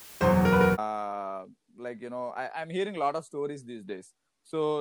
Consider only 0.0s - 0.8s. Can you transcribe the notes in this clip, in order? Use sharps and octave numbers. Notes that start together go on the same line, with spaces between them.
F#1 E2 B2 F#3 C5
A#4
B4
A#4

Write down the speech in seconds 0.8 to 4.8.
like you know I'm hearing lot of stories these days so